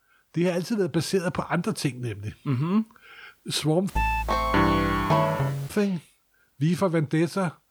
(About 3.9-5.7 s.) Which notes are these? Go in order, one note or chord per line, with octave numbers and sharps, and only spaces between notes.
A1 A5
A3 C4 C5 C#6
G2 E3
D#3 A3 E4 C#5
C#3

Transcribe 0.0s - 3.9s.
det har altid været baseret på andre ting, nemlig. Mm-hmm. Swamp